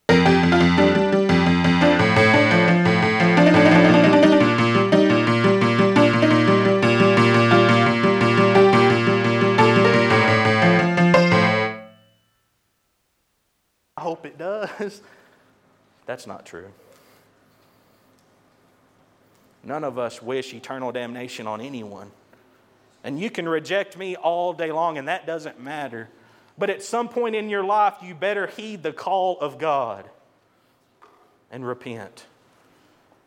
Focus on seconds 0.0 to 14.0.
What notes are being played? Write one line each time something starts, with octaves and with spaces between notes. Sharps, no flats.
F2 A#4
F2 G4
F2
F4
F2
G3 D4
G3
G3
F2
F2
F2
F3 D4
A2
A2
A2 D4
F3
F3
A2
A2
F3
F3 D4
D#4
A2 D4
D#4
F3 D4
A#2 D#4
D4
G3 D#4
D4
G3 D#4
D4
A#2
A#2
G3
G3 D#4
A#2
A#2
G3
A#2
G3
A#2 D4
A#2
D#4
A#2
G3
G3
A#2
G3
A#2
A#2
G3 F4
A#2
A#2
G3
A#2
G3
G3 G4
A#2
A#2
G3
A#2
G3
A#2 A4
G3
A#4
A#2
A2
A2
A2
F3
F3
F3
F3 C5
A2